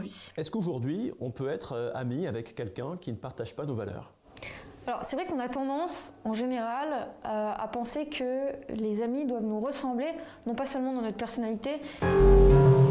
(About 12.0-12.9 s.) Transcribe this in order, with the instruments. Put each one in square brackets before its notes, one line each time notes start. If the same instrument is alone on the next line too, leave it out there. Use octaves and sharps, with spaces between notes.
[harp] F1 G#5
[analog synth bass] F#1
[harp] C#3
[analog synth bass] C3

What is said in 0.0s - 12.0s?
vies? Est-ce qu'aujourd'hui, on peut être euh, ami avec quelqu'un qui ne partage pas nos valeurs? Alors c'est vrai qu'on a tendance, en général, euh, à penser que les amis doivent nous ressembler, non pas seulement dans notre personnalité,